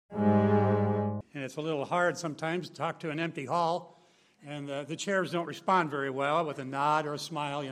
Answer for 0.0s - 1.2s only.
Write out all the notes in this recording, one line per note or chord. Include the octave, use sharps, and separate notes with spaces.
G#2 G3 G#3